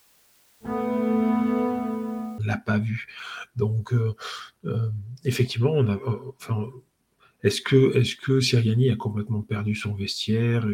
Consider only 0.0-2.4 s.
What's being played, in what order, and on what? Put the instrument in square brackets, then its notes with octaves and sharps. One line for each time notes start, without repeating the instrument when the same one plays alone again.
[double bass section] A3 B3